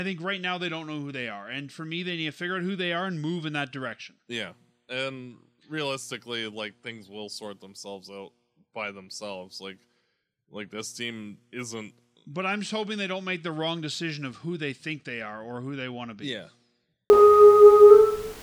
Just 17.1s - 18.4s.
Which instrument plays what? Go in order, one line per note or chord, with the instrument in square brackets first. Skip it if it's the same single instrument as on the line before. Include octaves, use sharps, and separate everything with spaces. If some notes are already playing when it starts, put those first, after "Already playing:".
Already playing: [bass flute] G#4
A4